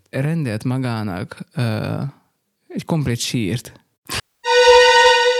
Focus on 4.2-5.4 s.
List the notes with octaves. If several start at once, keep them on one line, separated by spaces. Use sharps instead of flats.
B4 A#5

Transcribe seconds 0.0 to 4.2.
rendelt magának uh, egy komplét sírt.